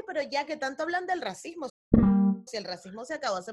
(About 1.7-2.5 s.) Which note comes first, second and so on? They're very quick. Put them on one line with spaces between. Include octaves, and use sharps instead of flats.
A3 A#3 G3